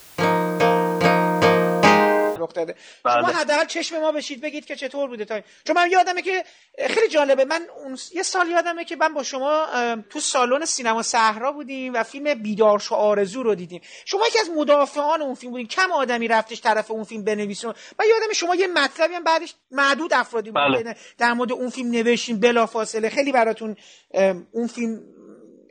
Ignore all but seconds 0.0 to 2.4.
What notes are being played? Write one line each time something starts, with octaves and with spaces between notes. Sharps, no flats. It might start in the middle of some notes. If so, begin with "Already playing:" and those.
F3 A#3 D#4
F3 A#3 D#4
F3 A#3 D#4
F3 A#3 D#4
G#3 D#4 G4 C5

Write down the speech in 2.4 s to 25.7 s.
رخ داده. بله. شما حداقل چشم ما بشید بگید که چطور بوده تا چون من یادمه که خیلی جالبه. من اون یه سال یادمه که من با شما تو سالن سینما صحرا بودیم و فیلم بیدار آرزو رو دیدیم. شما یکی از مدافعان اون فیلم بودین. کم آدمی رفتش طرف اون فیلم بنویسون. و یادم شما یه مطلبی هم بعدش معدود افرادی بله. در مورد اون فیلم نوشتین. بلافاصله. خیلی براتون اون فیلم